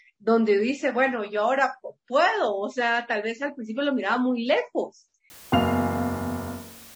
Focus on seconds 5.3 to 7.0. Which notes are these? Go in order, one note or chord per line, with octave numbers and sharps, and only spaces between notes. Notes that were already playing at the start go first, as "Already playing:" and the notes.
F#1 E2 F5 F7